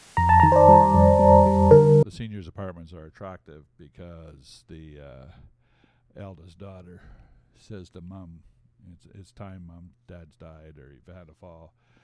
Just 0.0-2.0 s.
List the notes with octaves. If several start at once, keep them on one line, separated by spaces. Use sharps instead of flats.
F2 A#5
A5
D#3 A#5
C5
D5
G3
F2
G3
G3
D3 A#4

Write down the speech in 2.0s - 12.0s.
the seniors' apartments are attractive because the uh, eldest daughter says to mom, "It's it's time, mom. Dad's died, or you've had a fall."